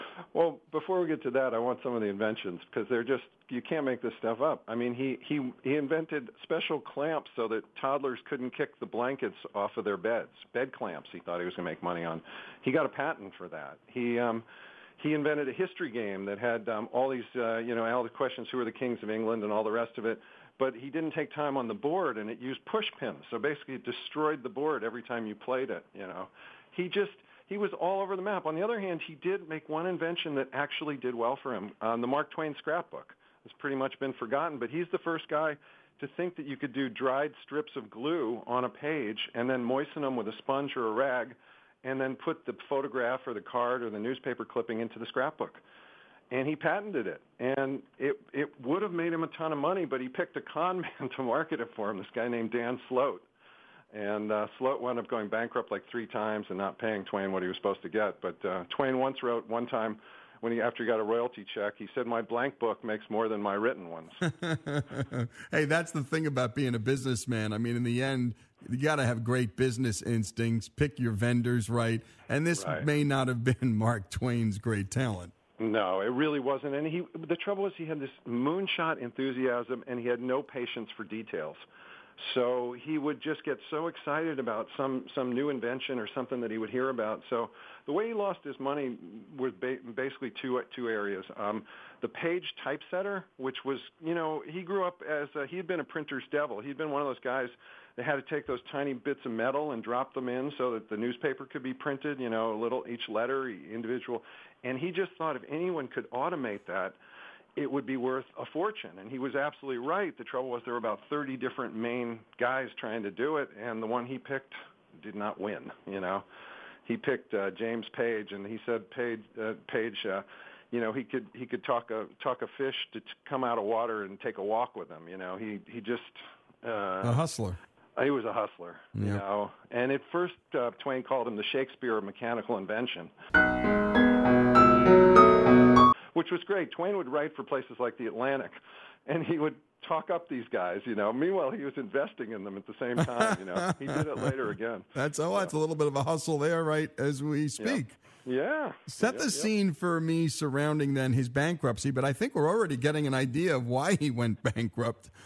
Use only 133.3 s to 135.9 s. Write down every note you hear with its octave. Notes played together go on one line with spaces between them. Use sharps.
B1 F#6
G#3
B3 G#6
B2
C#2 E6
F#3
A3 D#6
B2
C#6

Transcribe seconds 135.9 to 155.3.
which was great. Twain would write for places like the Atlantic, and he would talk up these guys, you know. Meanwhile, he was investing in them at the same time, you know. he did it later again. That's oh, that's a little bit of a hustle there, right? As we speak. Yeah. Set yeah, the yeah. scene for me surrounding then his bankruptcy, but I think we're already getting an idea of why he went bankrupt.